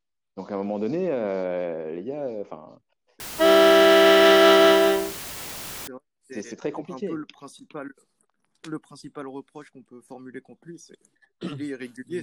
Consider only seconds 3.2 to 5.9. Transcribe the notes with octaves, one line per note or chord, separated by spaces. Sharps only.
G3 E4